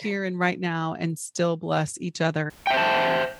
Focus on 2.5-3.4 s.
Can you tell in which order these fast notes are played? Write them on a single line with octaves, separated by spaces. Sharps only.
G5 E5 C5 A5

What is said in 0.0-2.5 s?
here and right now and still bless each other.